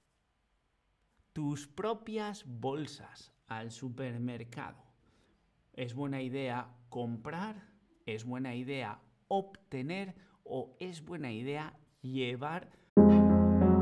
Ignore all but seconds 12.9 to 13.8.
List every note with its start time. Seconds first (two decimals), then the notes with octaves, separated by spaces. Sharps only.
12.97 F2 G#3
13.29 F2
13.61 F#3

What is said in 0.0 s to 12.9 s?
tus propias bolsas al supermercado es buena idea comprar, es buena idea obtener o es buena idea llevar